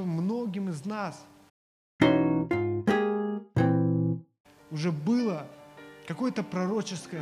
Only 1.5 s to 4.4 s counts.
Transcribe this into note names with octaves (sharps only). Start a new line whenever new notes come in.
B1 E3 C#4 D#4 F#4 C6
G#2 F4
G#3 A#3 G4 G#4
A#2 E3 C4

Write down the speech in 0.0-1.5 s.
многим из нас–